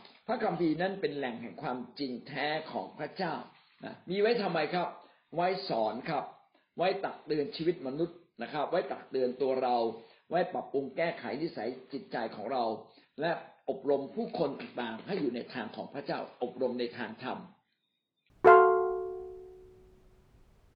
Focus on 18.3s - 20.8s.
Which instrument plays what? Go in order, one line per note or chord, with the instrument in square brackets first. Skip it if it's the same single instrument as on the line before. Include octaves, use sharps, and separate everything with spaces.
[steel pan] F#4 A4 F5 C6